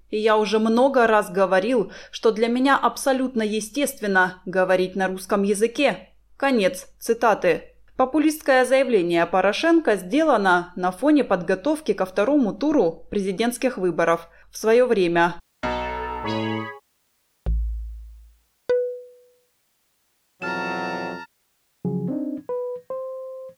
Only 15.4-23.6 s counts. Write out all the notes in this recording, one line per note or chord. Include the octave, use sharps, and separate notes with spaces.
B1 B2 A4 A#5
A2 G#4 C#5 B5
A1
B4
F2 B2 E3 F#3 A5 A#5 F6 E7
C#3 F3 F#3 G#4
C4 D4 D#4
B4
C5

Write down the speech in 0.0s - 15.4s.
и я уже много раз говорил, что для меня абсолютно естественно говорить на русском языке». Конец цитаты. Популистское заявление Порошенко сделано на фоне подготовки ко второму туру президентских выборов. В свое время